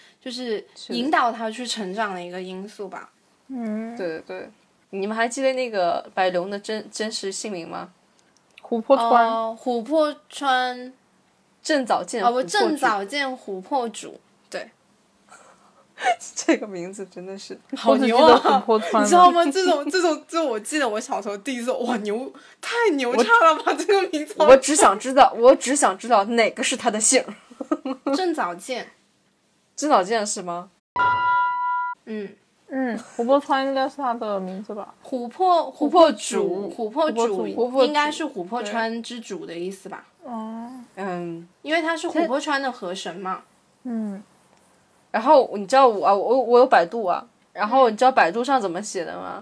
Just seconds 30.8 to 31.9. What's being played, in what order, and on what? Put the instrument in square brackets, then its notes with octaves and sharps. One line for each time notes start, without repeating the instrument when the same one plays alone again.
[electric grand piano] B5 F6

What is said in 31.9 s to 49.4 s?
嗯，嗯，琥珀川应该是他的名字吧？琥珀琥珀主，琥珀主应该是琥珀川之主的意思吧？哦，嗯。因为他是琥珀川的河神嘛。嗯，然后你知道我啊，我我有百度啊，然后你知道百度上怎么写的吗？